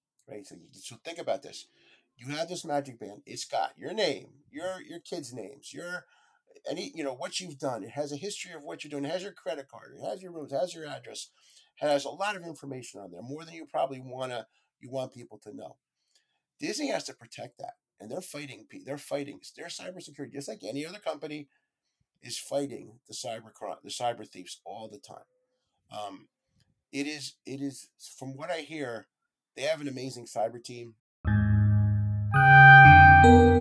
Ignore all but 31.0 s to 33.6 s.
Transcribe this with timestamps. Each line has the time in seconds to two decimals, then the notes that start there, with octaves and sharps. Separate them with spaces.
31.25 D#2 G#2
32.34 C#3 G5 D#6 F#6
32.85 F2 D3
33.23 B3 A#4